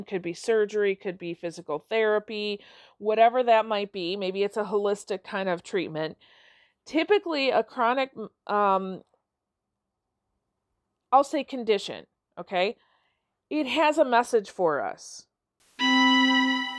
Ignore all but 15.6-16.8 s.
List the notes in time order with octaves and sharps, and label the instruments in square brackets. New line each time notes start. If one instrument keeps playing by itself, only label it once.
[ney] C4 [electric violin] B5